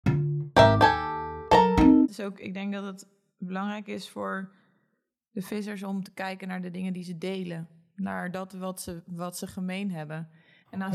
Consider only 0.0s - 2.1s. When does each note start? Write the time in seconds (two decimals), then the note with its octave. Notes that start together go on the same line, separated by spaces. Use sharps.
0.06 D3 F4
0.56 G#1 D#3 G4 A#4 E5
0.81 D#2 G4 A4 G#5
1.51 F#3 A4 A#4 A#5
1.77 C4 D#4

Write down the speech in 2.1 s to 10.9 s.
is ook, ik denk dat het belangrijk is voor de vissers om te kijken naar de dingen die ze delen. Naar dat wat ze, wat ze gemeen hebben. En, als